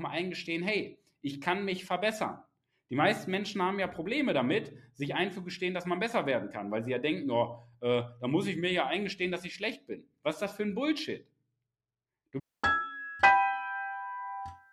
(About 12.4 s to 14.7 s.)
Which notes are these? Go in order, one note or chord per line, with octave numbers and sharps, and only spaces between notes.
E6 G#6
G5 B5 G6 B6 D#7